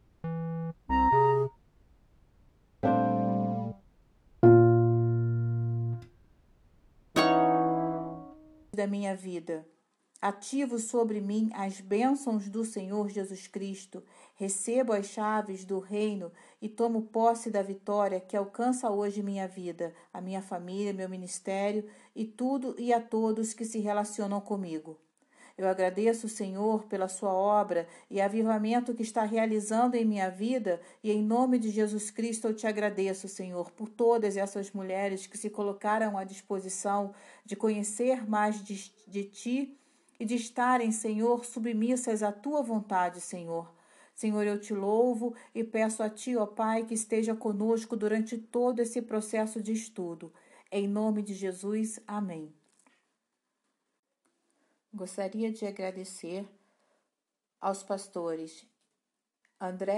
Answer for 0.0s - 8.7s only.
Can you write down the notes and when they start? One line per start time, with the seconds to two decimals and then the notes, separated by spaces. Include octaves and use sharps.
0.24 E3
0.89 C2 C4 A#5
1.12 C3 G#4
2.83 A#2 G3 A3 C4 D4 C5 F5
4.43 A#2 F4
7.16 E3 C#4 D#4 C#5 F#5 C#6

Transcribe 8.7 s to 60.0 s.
da minha vida. Ativo sobre mim as bênçãos do Senhor Jesus Cristo, recebo as chaves do reino e tomo posse da vitória que alcança hoje minha vida, a minha família, meu ministério e tudo e a todos que se relacionam comigo. Eu agradeço, Senhor, pela sua obra e avivamento que está realizando em minha vida, e em nome de Jesus Cristo eu te agradeço, Senhor, por todas essas mulheres que se colocaram à disposição de conhecer mais de, de ti e de estarem, Senhor, submissas à tua vontade, Senhor. Senhor, eu te louvo e peço a ti, ó Pai, que esteja conosco durante todo esse processo de estudo. Em nome de Jesus, amém. Gostaria de agradecer aos pastores André